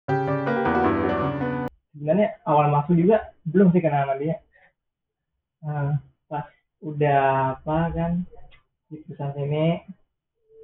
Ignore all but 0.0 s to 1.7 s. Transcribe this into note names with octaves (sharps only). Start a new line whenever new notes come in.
C#3 G4
C#3 D5
A#3 B4
G4
E2 B4
F#4
G2 E4
F#3
D4
C#3
B3